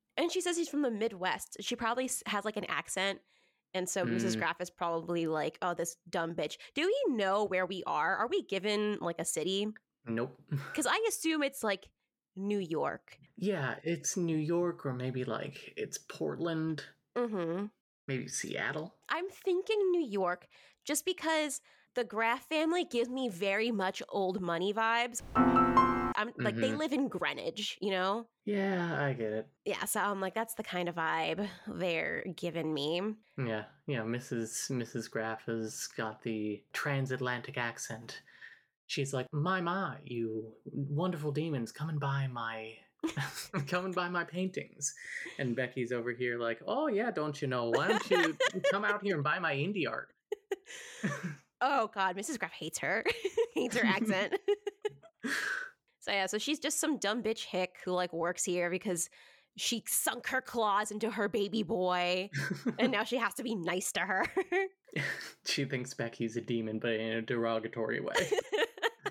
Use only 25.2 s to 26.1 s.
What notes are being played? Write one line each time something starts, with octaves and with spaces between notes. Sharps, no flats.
E2 C3 F3 E6
E6
C6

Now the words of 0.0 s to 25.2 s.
And she says he's from the Midwest. She probably has like an accent. And so Mrs. Mm. Graff is probably like, oh, this dumb bitch. Do we know where we are? Are we given like a city? Nope. Because I assume it's like New York. Yeah, it's New York or maybe like it's Portland, hmm maybe Seattle. I'm thinking New York just because the Graff family gives me very much old money vibes.